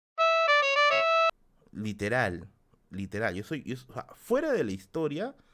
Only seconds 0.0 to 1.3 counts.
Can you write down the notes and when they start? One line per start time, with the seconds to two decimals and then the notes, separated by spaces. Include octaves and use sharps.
0.19 E5
0.48 D5
0.62 C#5
0.76 D5
0.91 C#5 E5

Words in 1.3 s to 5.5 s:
Literal, literal. Yo soy, fuera de la historia,